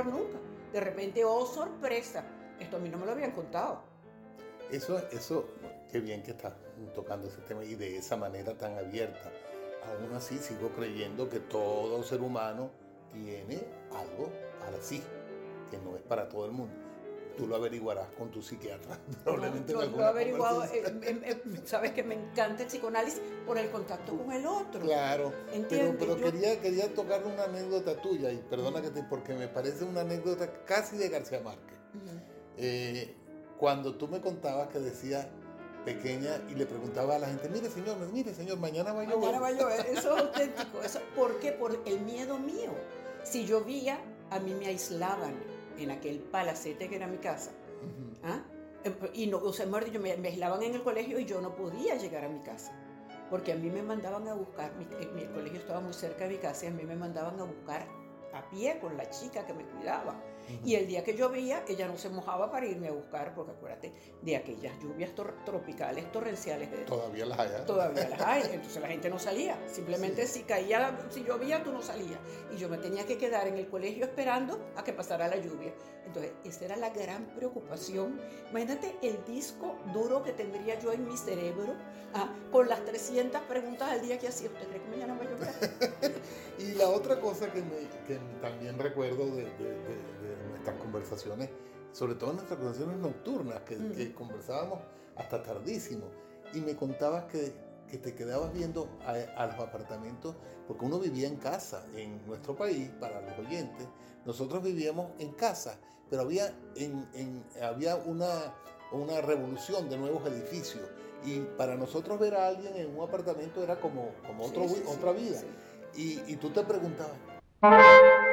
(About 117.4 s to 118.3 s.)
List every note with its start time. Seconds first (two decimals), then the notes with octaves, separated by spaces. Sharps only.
117.64 G#3
117.71 A4
117.78 C5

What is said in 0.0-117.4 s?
nunca. De repente, oh sorpresa, esto a mí no me lo habían contado. Eso, eso, qué bien que estás tocando ese tema y de esa manera tan abierta. Aún así sigo creyendo que todo ser humano tiene algo para sí, que no es para todo el mundo tú lo averiguarás con tu psiquiatra. Probablemente yo, lo he averiguado, eh, em, em, sabes que me encanta el psicoanálisis por el contacto con el otro. Claro, pero, pero quería, quería tocar una anécdota tuya, y perdona que te, porque me parece una anécdota casi de García Márquez. Eh, cuando tú me contabas que decías pequeña y le preguntaba a la gente, mire señor, mire señor, mañana va a llover. Mañana va a llover, eso es auténtico. Eso, ¿Por qué? Por el miedo mío. Si llovía, a mí me aislaban en aquel palacete que era mi casa. ¿ah? Em, y no, o sea, me, me aislaban en el colegio y yo no podía llegar a mi casa. Porque a mí me mandaban a buscar, mi, eh, mi, colegio estaba muy cerca de mi casa y a mí me mandaban a buscar a pie con la chica que me cuidaba. Y el día que llovía, ella no se mojaba para irme a buscar, porque acuérdate de aquellas lluvias tropicales, torrenciales. Todavía las hay. ¿eh? Todavía las hay. Entonces la gente no salía. Simplemente si caía, si llovía, tú no salías. Y yo me tenía que quedar en el colegio esperando a que pasara la lluvia. Entonces, esa era la gran preocupación. Imagínate el disco duro que tendría yo en mi cerebro, ah, con las 300 preguntas al día que hacía. ¿Usted cree que mañana va a llover? Y la otra cosa que, me, que también recuerdo de, de, nuestras conversaciones, sobre todo en nuestras conversaciones nocturnas, que, que conversábamos hasta tardísimo, y me contabas que, que te quedabas viendo a, los apartamentos, porque uno vivía en casa en nuestro país, para los oyentes, nosotros vivíamos en casa, pero había, en, en, había una, una revolución de nuevos edificios. Y para nosotros ver a alguien en un apartamento era como, como otro, otra vida. Y, y, tú te preguntabas,